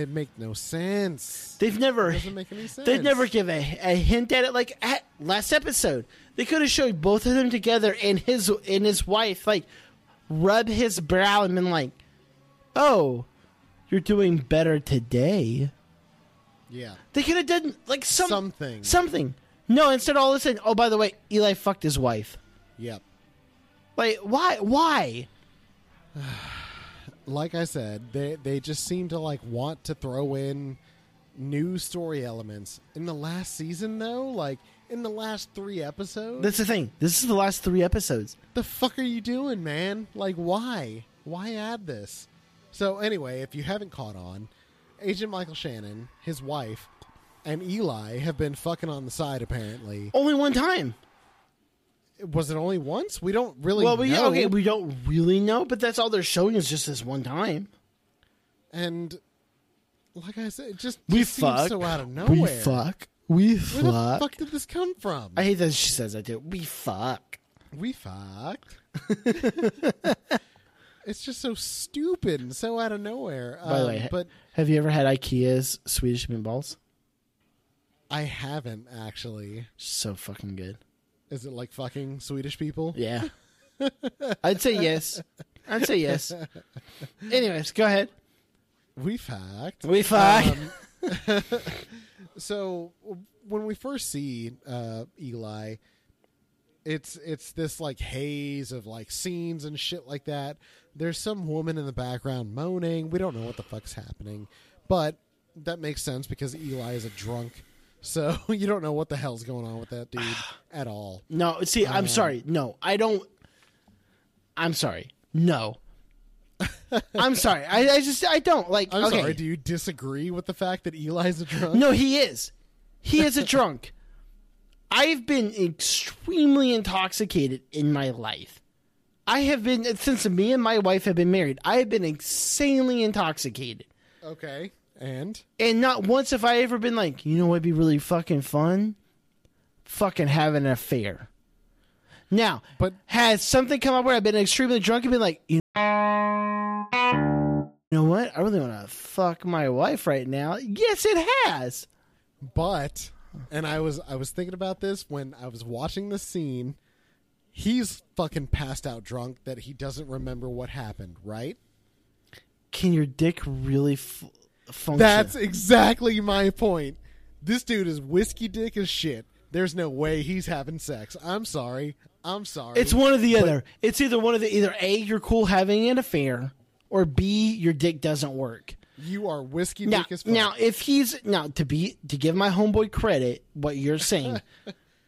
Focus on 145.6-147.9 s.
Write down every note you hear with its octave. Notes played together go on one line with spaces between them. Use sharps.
G#3
B3
D2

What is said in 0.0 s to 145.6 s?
It make no sense. They've never It doesn't make any sense. They'd never give a, a hint at it. Like at last episode, they could have showed both of them together and his and his wife like rub his brow and been like, "Oh, you're doing better today." Yeah. They could have done like some, Something. something. No, instead all of a sudden, oh by the way, Eli fucked his wife. Yep. Like why? Why? Like I said, they they just seem to like want to throw in new story elements. In the last season though, like in the last 3 episodes, That's the thing. This is the last three episodes. the fuck are you doing, man? Like, why? Why add this? So, anyway, if you haven't caught on, Agent Michael Shannon, his wife, and Eli have been fucking on the side, apparently. Only one time. Was it only once? We don't really Well, we know. okay, we don't really know, but that's all they're showing is just this one time. and, like I said, it just, We just seems fuck. so out of nowhere. We fuck. We Where the fuck. fuck did this come from? I hate that she says that too. We fuck. we fucked. it's just so stupid and so out of nowhere. By the Um, way, but have you ever had IKEA's Swedish meatballs? I haven't actually. So fucking good. Is it like fucking Swedish people? Yeah. I'd say yes. I'd say yes. Anyways, go ahead. We fact. We fuck. so when we first see uh, Eli, it's it's this like haze of like scenes and shit like that. There's some woman in the background moaning. We don't know what the fuck's happening, but that makes sense because Eli is a drunk. So you don't know what the hell's going on with that dude at all. no, see, I'm sorry. No, I don't. I'm sorry. No. I'm sorry. I, I just I don't like. I'm okay. sorry. Do you disagree with the fact that Eli's a drunk? No, he is. He is a drunk. I've been extremely intoxicated in my life. I have been since me and my wife have been married. I have been insanely intoxicated. Okay. And And not once have I ever been like, you know what'd be really fucking fun? Fucking having an affair. Now, But- has something come up where I've been extremely drunk and been like, you